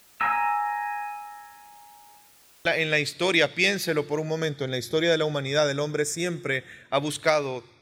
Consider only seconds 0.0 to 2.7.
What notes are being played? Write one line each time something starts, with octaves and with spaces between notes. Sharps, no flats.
G#5 A#5 E6